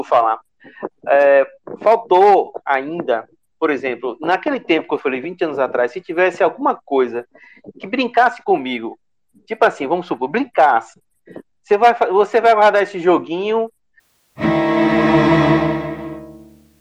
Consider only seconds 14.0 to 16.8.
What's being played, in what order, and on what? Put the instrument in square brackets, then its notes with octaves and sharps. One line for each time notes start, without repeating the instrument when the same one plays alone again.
[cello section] D2 D#3 D#4 E4